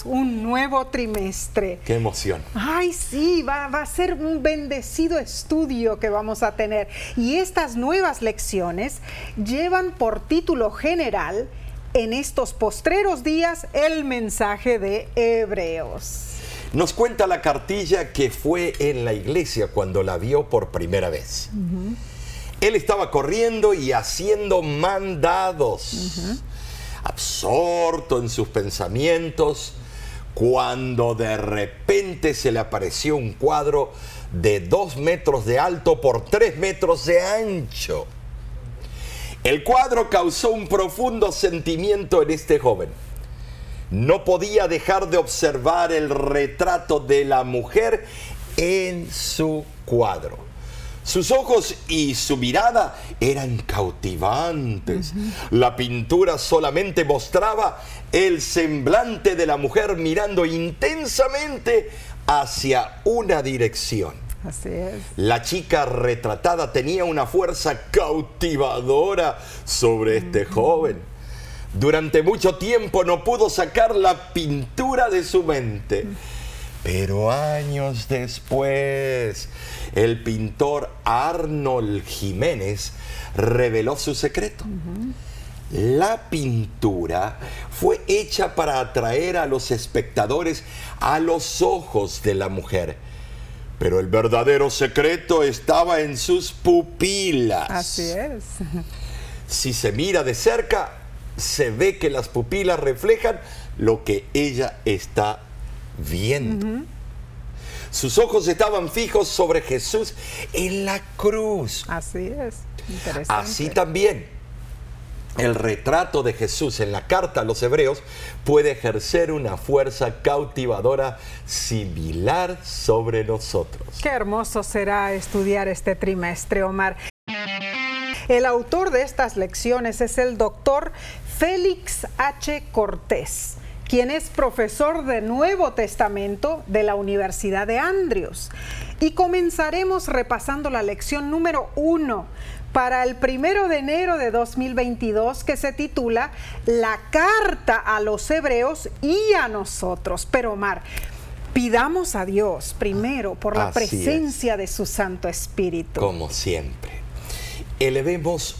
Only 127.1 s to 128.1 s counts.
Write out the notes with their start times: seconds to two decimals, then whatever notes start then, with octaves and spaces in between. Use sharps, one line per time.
127.29 A3
127.34 G#3
127.47 G3
127.61 G3
127.74 C4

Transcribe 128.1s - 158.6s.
El autor de estas lecciones es el doctor Félix H. Cortés quien es profesor de Nuevo Testamento de la Universidad de Andrews. Y comenzaremos repasando la lección número uno, para el primero de enero de 2022 que se titula La carta a los hebreos y a nosotros. Pero Omar, pidamos a Dios primero por la presencia de su Santo Espíritu. Como siempre. Elevemos